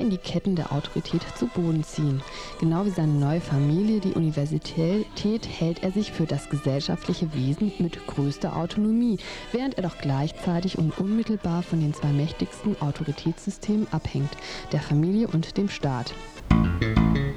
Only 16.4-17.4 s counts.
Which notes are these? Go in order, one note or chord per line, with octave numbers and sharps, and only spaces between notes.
A1
F2
A2
A1
C#3